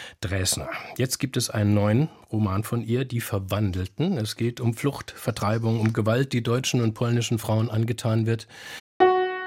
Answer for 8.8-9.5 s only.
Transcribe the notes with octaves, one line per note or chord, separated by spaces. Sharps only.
F#4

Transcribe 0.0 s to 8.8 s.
Dresner. Jetzt gibt es einen neuen Roman von ihr, Die Verwandelten. Es geht um Flucht, Vertreibung, um Gewalt, die deutschen und polnischen Frauen angetan wird